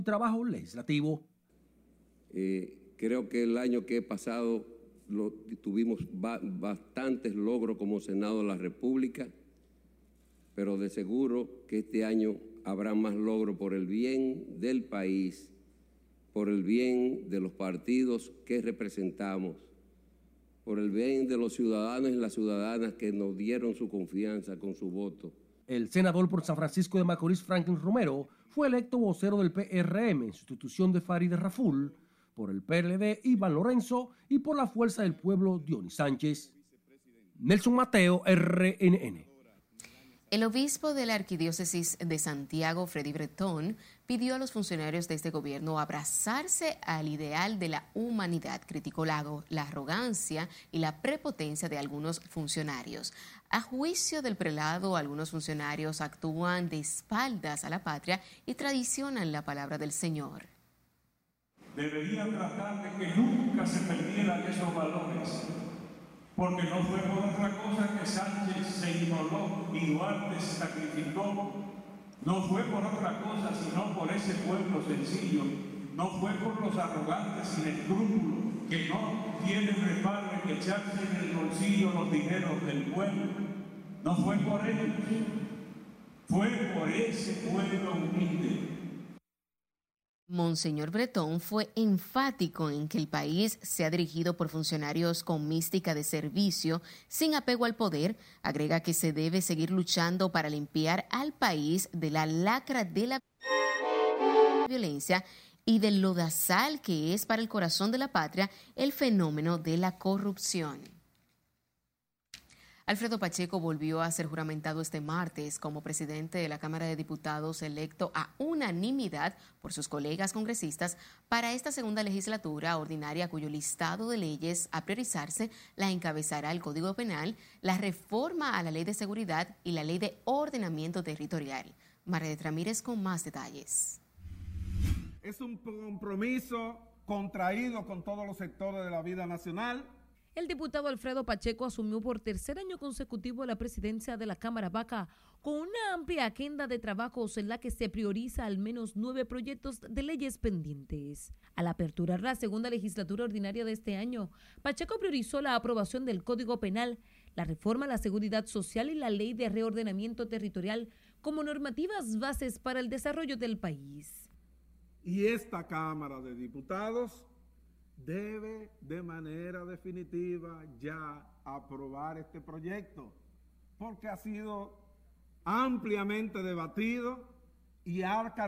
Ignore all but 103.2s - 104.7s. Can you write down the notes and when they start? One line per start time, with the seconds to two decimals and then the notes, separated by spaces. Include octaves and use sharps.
103.44 D4 G#4 C5 A#6
103.81 D4 D#4 F#4 A4 B4 C5
104.18 C#4 D4 F#4 G4 A4 A#4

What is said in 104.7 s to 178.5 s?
violencia y del lodazal que es para el corazón de la patria el fenómeno de la corrupción. Alfredo Pacheco volvió a ser juramentado este martes como presidente de la Cámara de Diputados electo a unanimidad por sus colegas congresistas para esta segunda legislatura ordinaria cuyo listado de leyes a priorizarse la encabezará el Código Penal, la reforma a la Ley de Seguridad y la Ley de Ordenamiento Territorial. María Ramírez con más detalles. Es un compromiso contraído con todos los sectores de la vida nacional el diputado Alfredo Pacheco asumió por tercer año consecutivo la presidencia de la Cámara Vaca con una amplia agenda de trabajos en la que se prioriza al menos nueve proyectos de leyes pendientes. Al aperturar la segunda legislatura ordinaria de este año, Pacheco priorizó la aprobación del Código Penal, la reforma a la seguridad social y la ley de reordenamiento territorial como normativas bases para el desarrollo del país. Y esta Cámara de Diputados debe de manera definitiva ya aprobar este proyecto, porque ha sido ampliamente debatido y ha